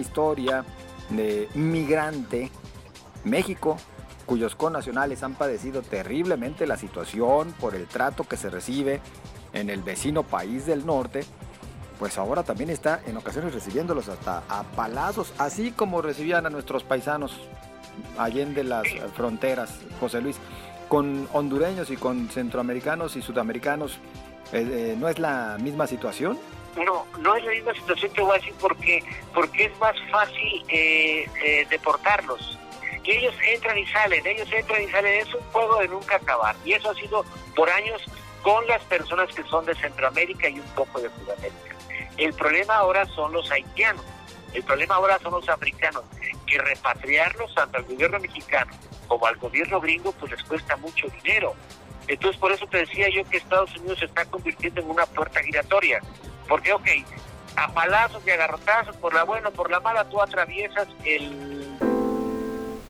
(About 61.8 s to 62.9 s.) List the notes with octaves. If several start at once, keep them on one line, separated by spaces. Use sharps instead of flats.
A3 B3 C4 E4 G4 B4